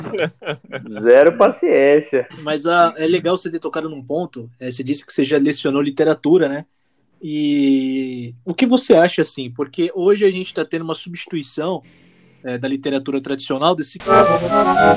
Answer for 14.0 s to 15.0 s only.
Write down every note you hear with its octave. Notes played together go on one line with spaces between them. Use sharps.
B2 G#3 A#3 G4 A4 D5
B2 E3 F3 D5
B2 F3
G#3 C#4 E5
F#3 C#4 F#4
G2 E3 G#3 F5 F#5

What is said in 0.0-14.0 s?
mano. Zero paciência. Mas ah, é legal você ter tocado num ponto. É, você disse que você já lecionou literatura, né? E o que você acha assim? Porque hoje a gente está tendo uma substituição é, da literatura tradicional desse